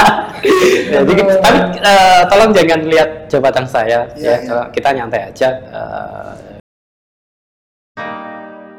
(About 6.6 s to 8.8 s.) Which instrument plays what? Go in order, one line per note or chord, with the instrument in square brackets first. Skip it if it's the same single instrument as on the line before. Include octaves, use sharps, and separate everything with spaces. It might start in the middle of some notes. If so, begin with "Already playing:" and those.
[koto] G3 A#3 D#4